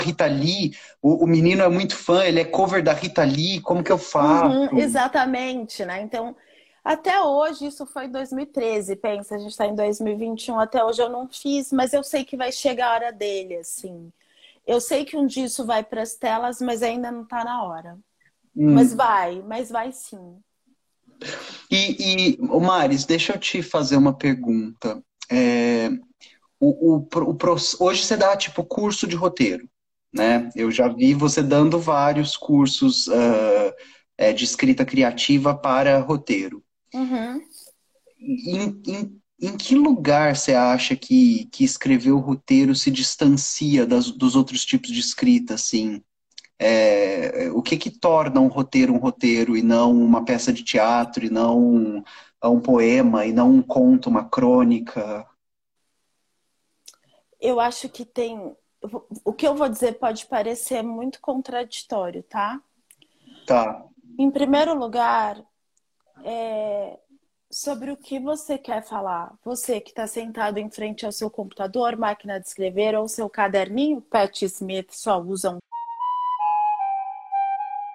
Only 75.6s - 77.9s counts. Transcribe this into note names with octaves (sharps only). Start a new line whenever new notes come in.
A#5
A#5
B5
G#5
G5
G5
G#5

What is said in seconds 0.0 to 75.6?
Rita Lee, o, o menino é muito fã, ele é cover da Rita Lee, como que eu faço? Uhum, exatamente, né? Então, até hoje, isso foi em 2013, pensa, a gente está em 2021, até hoje eu não fiz, mas eu sei que vai chegar a hora dele, assim. Eu sei que um dia isso vai para as telas, mas ainda não está na hora. Hum. Mas vai, mas vai sim. E, e Maris, deixa eu te fazer uma pergunta. É, o, o, o, hoje você dá tipo curso de roteiro, né? Eu já vi você dando vários cursos uh, é, de escrita criativa para roteiro. Uhum. Em, em, em, que lugar você acha que, que escrever o roteiro se distancia das, dos outros tipos de escrita, assim? É, o que que torna um roteiro um roteiro e não uma peça de teatro e não um, um poema e não um conto, uma crônica? Eu acho que tem. O que eu vou dizer pode parecer muito contraditório, tá? Tá. Em primeiro lugar, é, sobre o que você quer falar. Você que está sentado em frente ao seu computador, máquina de escrever ou seu caderninho. Pat Smith só usa um